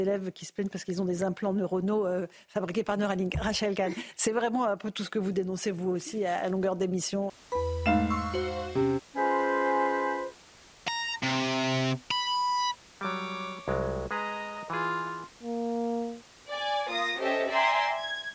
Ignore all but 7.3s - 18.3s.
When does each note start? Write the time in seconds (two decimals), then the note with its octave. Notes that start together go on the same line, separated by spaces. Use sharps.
7.52 E2 B4 B5
7.86 G#2 A3 F5 E7
8.10 C6 C#6 E6
8.34 F#4 C5
8.75 C3 C#4
9.16 G#3 C#4 F4 B4 C5
10.88 A#5
11.23 C3
12.11 B5
13.01 F#3 G3 C#5 D6
13.68 C2 F#3 G#3
14.11 G#3 G#4 B4 D#5 A#5
14.70 E3 F4 G#4
15.43 A#3
16.48 D5 G#5
16.87 A#3 F4 D#6 A#6
17.18 C#4 G4 A4 C5 D#5 E5
17.48 D5 E5 G5 G#5 A#5 C6
17.97 G#6